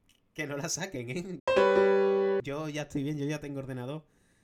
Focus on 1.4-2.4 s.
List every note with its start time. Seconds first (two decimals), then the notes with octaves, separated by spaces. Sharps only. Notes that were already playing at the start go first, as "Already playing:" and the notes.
1.47 C5
1.56 G3 B4 C#5
1.76 G3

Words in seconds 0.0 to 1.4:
Que no la saquen, ¿eh?